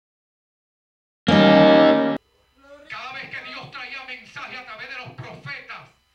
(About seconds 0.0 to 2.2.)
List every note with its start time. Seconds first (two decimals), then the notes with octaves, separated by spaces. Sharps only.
1.28 G3 A#3 C#4 D#4